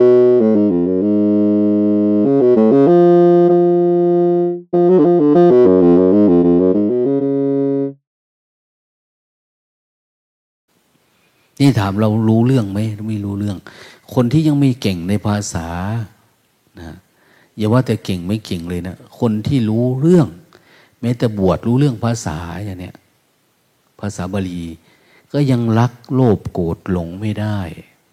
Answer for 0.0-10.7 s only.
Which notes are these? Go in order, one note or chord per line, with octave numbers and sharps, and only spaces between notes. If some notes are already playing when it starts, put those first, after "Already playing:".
Already playing: B2
A2
G#2
F2
F#2
G#2
C#3
B2
A2
C#3
F3
F3
F3
F#3
D3
F3
D3
F3
B2
F#2
F2
F#2
G#2
F2
F2
F#2
G#2
B2
C#3
C#3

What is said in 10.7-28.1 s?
นี่ถามเรารู้เรื่องไหมไม่รู้เรื่องคนที่ยังไม่เก่งในภาษานะอย่าว่าแต่เก่งไม่เก่งเลยนะคนที่รู้เรื่องแม้แต่บวชรู้เรื่องภาษาอย่างเนี้ยภาษาบาลีก็ยังรักโลภโกรธหลงไม่ได้